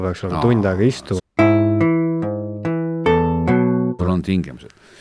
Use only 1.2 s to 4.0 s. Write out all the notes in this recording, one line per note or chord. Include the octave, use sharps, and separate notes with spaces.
G#2 E4
E3
G#2
E3
E2 A4
B2 F#3